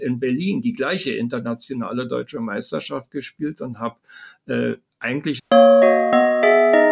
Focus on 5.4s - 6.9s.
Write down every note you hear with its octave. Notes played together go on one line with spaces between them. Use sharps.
A#3 C#5
F#4 D#5
B3 D#5
G#4 E5
D#4 D#5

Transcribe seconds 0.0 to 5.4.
in Berlin die gleiche internationale deutsche Meisterschaft gespielt und habe äh, eigentlich